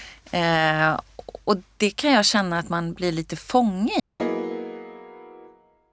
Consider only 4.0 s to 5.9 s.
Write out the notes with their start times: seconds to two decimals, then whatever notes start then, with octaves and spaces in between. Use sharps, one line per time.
4.20 F#3 A#3 B3 E4 G#4 D#5